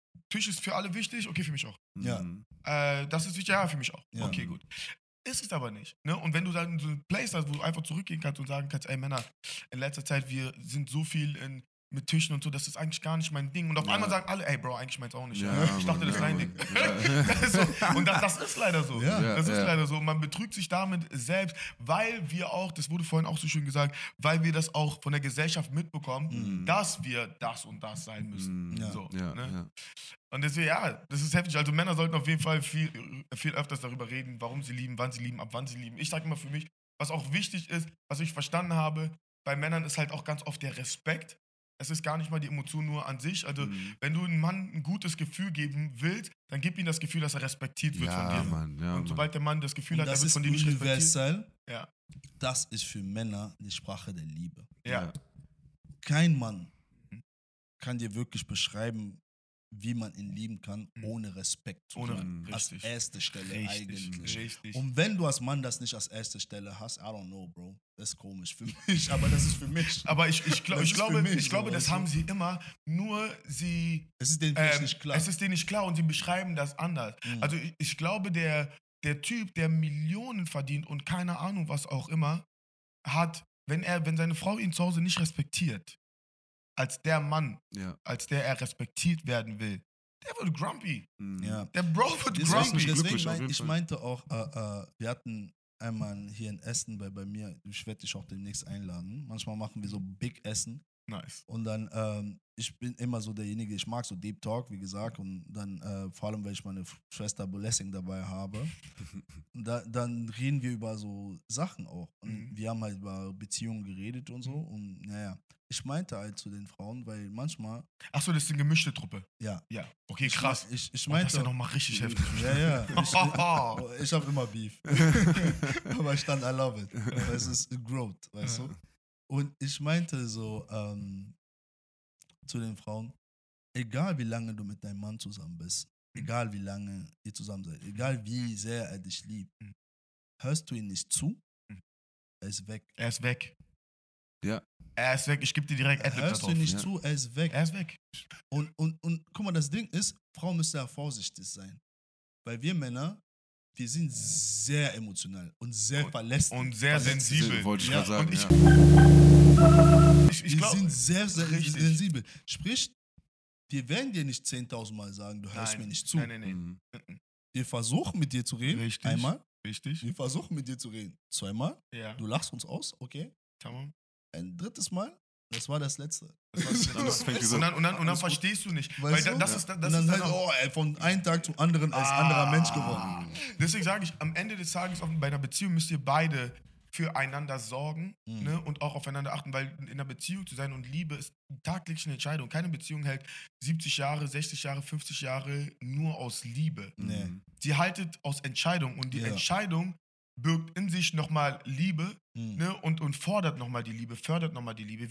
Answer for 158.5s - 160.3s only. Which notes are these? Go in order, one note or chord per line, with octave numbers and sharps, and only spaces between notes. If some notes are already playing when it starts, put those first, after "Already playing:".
Already playing: D2 D3 F3
G5
G5
D2 D3 F3 E5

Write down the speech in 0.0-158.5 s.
Tisch ist für alle wichtig, okay, für mich auch. Ja. Mhm. Äh, das ist wichtig, ja, für mich auch. Ja. Okay, gut. Ist es aber nicht. Ne? Und wenn du dann so ein Place hast, wo du einfach zurückgehen kannst und sagen kannst, ey Männer, in letzter Zeit, wir sind so viel in, mit Tischen und so, das ist eigentlich gar nicht mein Ding. Und auf Ja. einmal sagen alle, ey Bro, eigentlich meins auch nicht. Ja, ich dachte, das ist dein Ding. So, und das, das ist leider so. Das ist leider so. Und man betrügt sich damit selbst, weil wir auch, das wurde vorhin auch so schön gesagt, weil wir das auch von der Gesellschaft mitbekommen, Mhm. dass wir das und das sein müssen. Mhm. So, ne? Und deswegen, ja, das ist heftig. Also Männer sollten auf jeden Fall viel, viel öfters darüber reden, warum sie lieben, wann sie lieben, ab wann sie lieben. Ich sage immer für mich, was auch wichtig ist, was ich verstanden habe, bei Männern ist halt auch ganz oft der Respekt. Es ist gar nicht mal die Emotion nur an sich. Also Mhm. wenn du einem Mann ein gutes Gefühl geben willst, dann gib ihm das Gefühl, dass er respektiert wird Ja, von dir. Mann, ja, Und sobald der Mann das Gefühl Und hat, er wird von dir nicht respektiert. universell. Ja. Das ist für Männer die Sprache der Liebe. Ja. Kein Mann Mhm. kann dir wirklich beschreiben, wie man ihn lieben kann, Mhm. ohne Respekt zu Ohne sein. Als erste Stelle Richtig, eigentlich. richtig. Und wenn du als Mann das nicht als erste Stelle hast, I don't know, Bro. Das ist komisch für mich, aber das ist für mich. Aber ich, ich, glaub, Das ich glaube, mich ich so, glaube, das weißt du? haben sie immer, nur sie es ist denen Ähm, nicht klar. Es ist denen nicht klar und sie beschreiben das anders. Mhm. Also ich, ich glaube, der, der Typ, der Millionen verdient und keine Ahnung was auch immer, hat wenn er, wenn seine Frau ihn zu Hause nicht respektiert, als der Mann, Ja. als der er respektiert werden will, der wird grumpy. Mhm. Ja. Der Bro wird Deswegen, grumpy. deswegen mein, ich Fall. meinte auch, äh, äh, wir hatten einmal hier in Essen bei, bei mir, ich werde dich auch demnächst einladen. Manchmal machen wir so Big Essen Nice. und dann, ähm, ich bin immer so derjenige, ich mag so Deep Talk, wie gesagt, und dann äh, vor allem, weil ich meine Schwester Blessing dabei habe, und da, dann reden wir über so Sachen auch. Und Mhm. wir haben halt über Beziehungen geredet und so. Und naja, ich meinte halt zu den Frauen, weil manchmal, Achso, das ist eine gemischte Truppe. ja. Ja. Okay, ich- krass. Ich, ich Oh, das ist meinte. ja nochmal richtig heftig. Ja, ja. Ich, Oh, ich habe immer Beef. Aber ich stand, I love it. Es ist growth, weißt du? Und ich meinte so ähm, zu den Frauen, egal wie lange du mit deinem Mann zusammen bist, egal wie lange ihr zusammen seid, egal wie sehr er dich liebt, Mhm. hörst du ihn nicht zu, Mhm. er ist weg. Er ist weg. Ja. Er ist weg. Ich gebe dir direkt Adlib Hörst du drauf. ihn nicht ja. zu, er ist weg. Er ist weg. Und, und, und guck mal, das Ding ist, Frauen müssen ja vorsichtig sein. Weil wir Männer, wir sind sehr emotional und sehr Und- verlässlich. Und sehr sensibel. Wollte ich Ja, sagen. und ich, ja.